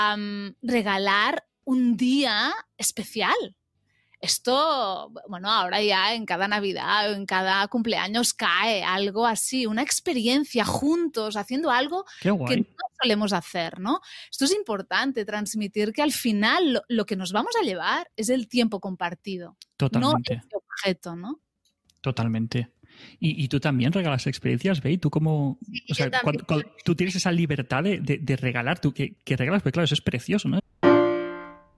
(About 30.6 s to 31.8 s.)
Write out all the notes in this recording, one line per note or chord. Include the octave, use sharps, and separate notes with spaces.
F3 D4